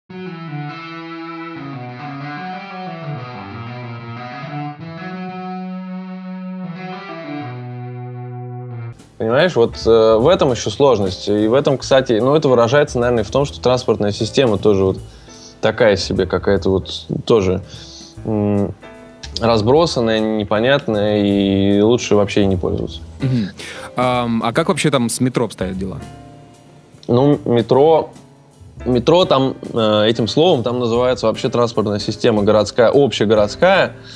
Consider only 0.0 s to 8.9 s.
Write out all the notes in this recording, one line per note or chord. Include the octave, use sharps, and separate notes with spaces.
F#3
E3
D3
E3
C#3
B2
B2
D3
C#3
D3
F#3
G3
F#3
E3
D3
A#2
B2
G2
A#2
B2
A#2
A#2
B2
C#3
E3
D3
E3
F#3
F#3
F#3
E3
F#3
G3
E3
D3
B2
A#2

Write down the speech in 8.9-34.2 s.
Понимаешь, вот э, в этом еще сложность. И в этом, кстати, ну, это выражается, наверное, в том, что транспортная система тоже вот такая себе какая-то вот тоже м- разбросанная, непонятная, и лучше вообще и не пользоваться. Uh-huh. А, а как вообще там с метро обстоят дела? Ну, метро Метро там э, этим словом там называется вообще транспортная система городская, общегородская.